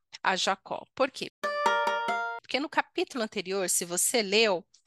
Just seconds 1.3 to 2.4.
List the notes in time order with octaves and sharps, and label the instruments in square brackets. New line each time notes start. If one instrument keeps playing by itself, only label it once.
[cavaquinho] D5
A#4
A#4
F5